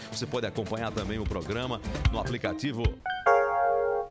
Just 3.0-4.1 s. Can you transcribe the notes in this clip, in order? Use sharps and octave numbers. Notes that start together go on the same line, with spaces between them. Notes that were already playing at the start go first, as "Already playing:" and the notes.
F#5 G6
G#4 A#4 C#5 F5 G5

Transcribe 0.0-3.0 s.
Você pode acompanhar também o programa no aplicativo